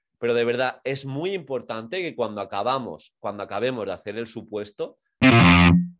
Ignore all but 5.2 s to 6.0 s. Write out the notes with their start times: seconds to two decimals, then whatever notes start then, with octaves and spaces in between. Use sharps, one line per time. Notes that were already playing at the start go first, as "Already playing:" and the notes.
5.22 C3
5.31 A#2
5.40 F2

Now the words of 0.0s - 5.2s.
Pero de verdad es muy importante que cuando acabamos, cuando acabemos de hacer el supuesto,